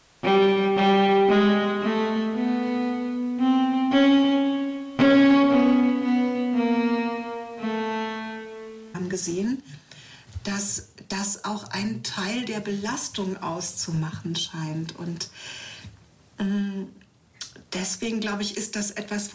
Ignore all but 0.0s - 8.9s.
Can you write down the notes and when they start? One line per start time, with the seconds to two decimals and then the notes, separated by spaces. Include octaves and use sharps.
0.24 G3
0.76 G3
1.29 G#3
1.82 A3
2.34 B3
3.39 C4
3.92 C#4
4.97 C#4
5.49 B3
6.02 B3
6.54 A#3
7.60 A3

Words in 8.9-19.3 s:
haben gesehen, dass das auch ein Teil der Belastung auszumachen scheint. Und ähm, deswegen glaube ich, ist das etwas,